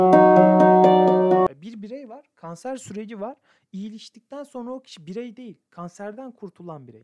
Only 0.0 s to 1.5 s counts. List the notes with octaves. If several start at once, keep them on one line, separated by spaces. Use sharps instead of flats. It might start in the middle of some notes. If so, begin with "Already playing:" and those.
Already playing: F#3
D#4
F#3
D#4
D5
D5
F#4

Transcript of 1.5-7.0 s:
E, bir birey var, kanser süreci var. İyileştikten sonra o kişi birey değil, kanserden kurtulan birey.